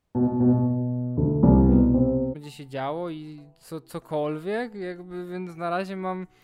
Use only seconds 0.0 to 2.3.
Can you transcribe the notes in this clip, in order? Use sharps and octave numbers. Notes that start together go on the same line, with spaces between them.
B2
B2
B2
B2
D2 D3
C2 C3
B2 B3
C3 C4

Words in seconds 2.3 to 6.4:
będzie się działo i co, cokolwiek, jakby, więc na razie mam,